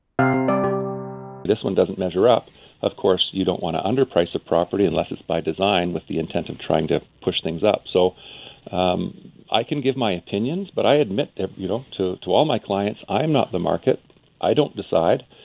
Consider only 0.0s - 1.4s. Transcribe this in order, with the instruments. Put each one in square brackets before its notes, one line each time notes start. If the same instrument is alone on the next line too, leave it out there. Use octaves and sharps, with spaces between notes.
[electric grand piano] C3 [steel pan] F5
[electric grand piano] C3
[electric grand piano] G3 [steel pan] D5
[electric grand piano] C3 [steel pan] G4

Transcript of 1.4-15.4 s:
this one doesn't measure up." Of course, you don't want to underprice a property unless it's by design with the intent of trying to push things up. So. Um, I can give my opinions, but I admit, you know, to, to all my clients, I'm not the market. I don't decide